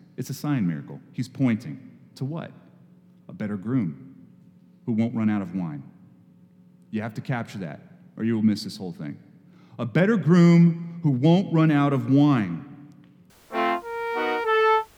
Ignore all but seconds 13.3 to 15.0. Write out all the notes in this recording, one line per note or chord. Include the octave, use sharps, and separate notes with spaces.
A3 C4 F4
A#4
B3 D#4 F#4
A4